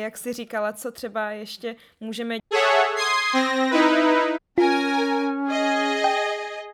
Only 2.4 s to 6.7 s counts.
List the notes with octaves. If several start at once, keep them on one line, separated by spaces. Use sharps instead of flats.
G#4 A4 C#5 E5 F#5
C6 D#6 G#6 C7
C4 A#6
D#4 E4 B4
C#4 F4 A#4 G#5
G#4 D#5
G5